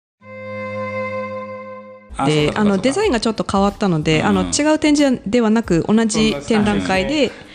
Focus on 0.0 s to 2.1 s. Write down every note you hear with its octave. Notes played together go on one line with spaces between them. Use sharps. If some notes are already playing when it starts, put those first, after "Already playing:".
G#2 C5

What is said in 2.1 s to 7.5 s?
であのデザインがちょっと変わったので、うん、あの違う展示ではなく同じ展覧会で、